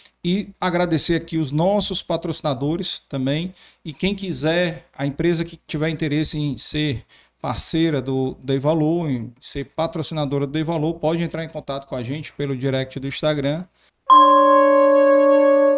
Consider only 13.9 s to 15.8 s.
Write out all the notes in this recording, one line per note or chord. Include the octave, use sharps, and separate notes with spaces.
D4 C#5 C6